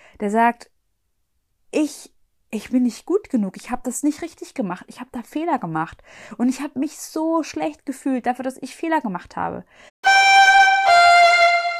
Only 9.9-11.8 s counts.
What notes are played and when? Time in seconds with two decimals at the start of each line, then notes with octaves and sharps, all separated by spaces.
10.06 G5
10.87 F5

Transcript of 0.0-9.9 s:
der sagt, ich, ich bin nicht gut genug, ich habe das nicht richtig gemacht, ich habe da Fehler gemacht. Und ich habe mich so schlecht gefühlt dafür, dass ich Fehler gemacht habe.